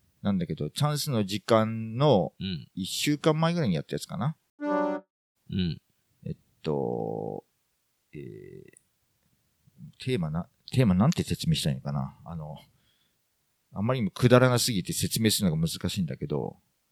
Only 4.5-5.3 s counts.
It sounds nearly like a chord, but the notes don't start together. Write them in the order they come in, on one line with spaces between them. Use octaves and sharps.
D4 G3 F#3